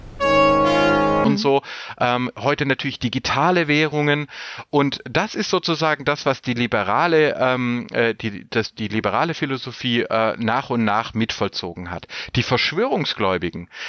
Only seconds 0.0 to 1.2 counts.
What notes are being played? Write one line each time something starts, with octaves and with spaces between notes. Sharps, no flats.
G#2 D#3 G#3 C#4 C#5
F4